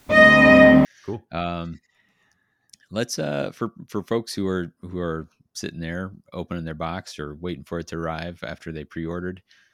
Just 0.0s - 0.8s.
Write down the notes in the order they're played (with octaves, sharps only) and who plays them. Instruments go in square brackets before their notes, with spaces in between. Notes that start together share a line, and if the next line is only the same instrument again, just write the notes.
[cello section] D2 D3 G3 C4 D#5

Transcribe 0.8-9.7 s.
cool. Um, let's uh for for folks who are who are sitting there opening their box or waiting for it to arrive after they pre-ordered,